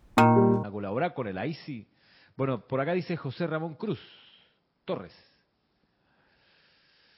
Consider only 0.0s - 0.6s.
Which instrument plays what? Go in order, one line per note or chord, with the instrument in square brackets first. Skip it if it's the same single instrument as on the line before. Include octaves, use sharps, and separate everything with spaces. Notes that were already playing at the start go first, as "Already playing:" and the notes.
[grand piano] A#2 [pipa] D#3
[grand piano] G3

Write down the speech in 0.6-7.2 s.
a colaborar con él. Ahí. Bueno, por acá dice José Ramón Cruz Torres.